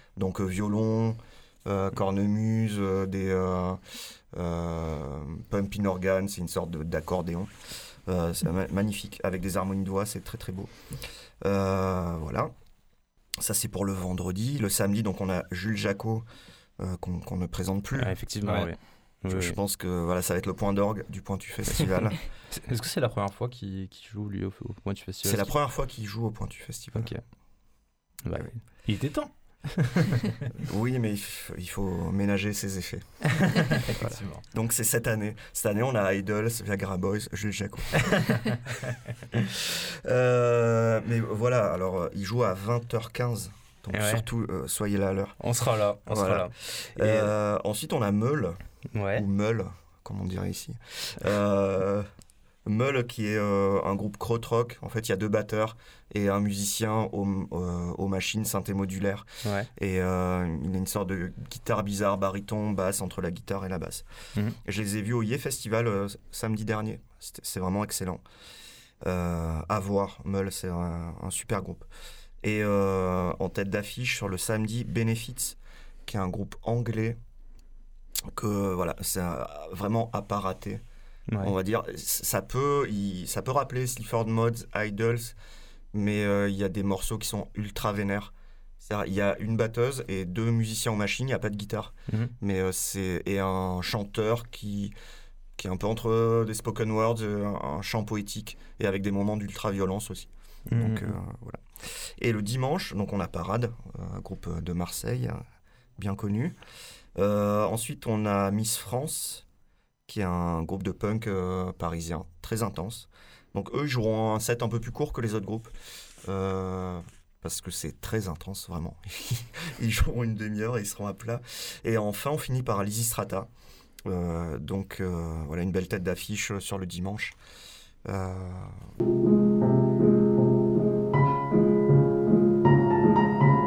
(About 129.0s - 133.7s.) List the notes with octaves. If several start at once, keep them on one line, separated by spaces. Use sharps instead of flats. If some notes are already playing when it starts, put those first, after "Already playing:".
Already playing: C3 F3 G#3
F3 G#3
C3
F3 G#3
C3
F3 G#3
C#3 B5
F3 G#3
C#3
F3 G#3
C#3 A#5
A5
F3 G#3
A#5
C#3 B5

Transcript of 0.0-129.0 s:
Donc violon, cornemuse, euh, des euh, euh, pumping organ, c'est une sorte de- d'accordéon. Euh, c'est ma- magnifique, avec des harmonies de voix, c'est très très beau. Euh, voilà. Ça, c'est pour le vendredi. Le samedi, donc on a Jules Jacot, euh, qu'on ne présente plus. Ah, effectivement, Ouais. oui. Je, Oui, je oui. pense que voilà, ça va être le point d'orgue du Pointu Festival. Est-ce que c'est la première fois qu'il joue, lui, au, au Point du Festival? C'est la première fois qu'il joue au Pointu Festival. Ok. Bah, Il était temps. Oui, mais il, faut ménager ses effets. Effectivement. Donc c'est cette année. Cette année, on a Idols, Viagra Boys, Jules Jacot. Euh, mais voilà, alors euh, il joue à 20h15. Donc ouais. surtout, euh, soyez là à l'heure. On sera là. On Voilà. sera là. Et, Euh, ensuite, on a Meul, ouais. ou Meul, comme on dirait ici. Euh, Meul, qui est euh, un groupe krautrock. En fait, il y a deux batteurs et un musicien aux, euh, aux machines synthé modulaire. Ouais. Et euh, il a une sorte de guitare bizarre, baryton, basse, entre la guitare et la basse. Mhm. Et je les ai vus au Yé Festival euh, samedi dernier. C'est vraiment excellent. À voir, Meul, c'est un, un super groupe. Et en tête d'affiche sur le samedi, Benefits, qui est un groupe anglais que voilà, c'est vraiment à pas rater Ouais. on va dire. Ça peut, il- ça peut rappeler Sleaford Mods, Idols, mais euh, il y a des morceaux qui sont ultra vénères. Il y a une batteuse et deux musiciens aux machines, il n'y a pas de guitare. Mhm. Mais euh, c'est et un chanteur qui, qui est un peu entre des spoken words, euh, un, un chant poétique, et avec des moments d'ultra-violence aussi. Donc Mhm. euh, voilà. Et le dimanche, donc on a Parade, un groupe de Marseille, bien connu. Ensuite, on a Miss France, qui est un groupe de punk euh, parisien, très intense. Donc eux, joueront un set un peu plus court que les autres groupes. euh, parce que c'est très intense, vraiment. ils joueront une demi-heure et ils seront à plat. Et enfin, on finit par Lizzy Strata. Euh, donc euh, voilà, une belle tête d'affiche sur le dimanche.